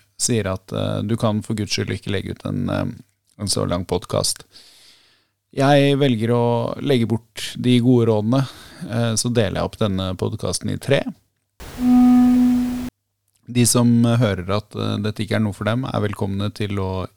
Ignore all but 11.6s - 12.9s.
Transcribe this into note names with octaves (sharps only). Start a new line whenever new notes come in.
B3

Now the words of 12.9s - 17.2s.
De som hører at eh, dette ikke er noe for dem, er velkomne til å